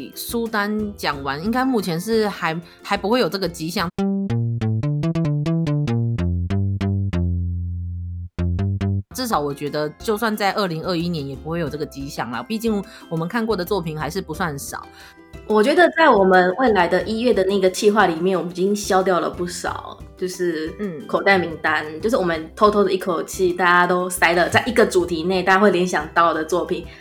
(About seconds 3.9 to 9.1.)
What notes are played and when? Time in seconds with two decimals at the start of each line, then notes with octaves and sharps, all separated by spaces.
3.99 G3
4.30 A#2
4.61 A2
4.83 D3
5.03 E3
5.15 E3
5.25 D3
5.46 E3
5.67 D3
5.87 A#2
6.18 F2
6.50 G2
6.81 G2
7.13 F2
8.39 F2
8.59 G2
8.81 G2